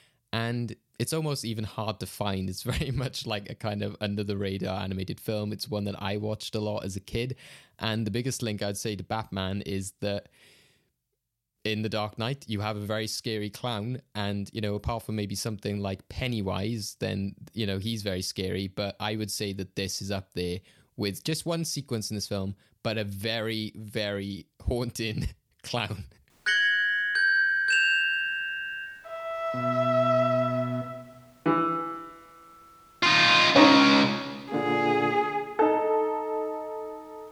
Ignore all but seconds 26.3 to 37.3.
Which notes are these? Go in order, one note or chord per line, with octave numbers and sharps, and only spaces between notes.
F#6 G#6 A#6 C#7 F#7 G7
G6
G6 E7 F7
E5
B2
E3
D#4 F4
C#2 C#3 C#4 D#4
A#2 D3 A#3 G#4
D#4 A4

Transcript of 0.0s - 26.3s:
and it's almost even hard to find. It's very much like a kind of under the radar animated film. It's one that I watched a lot as a kid, and the biggest link I'd say to Batman is that in The Dark Knight, you have a very scary clown, and you know, apart from maybe something like Pennywise, then you know he's very scary. But I would say that this is up there with just one sequence in this film, but a very, very haunting clown,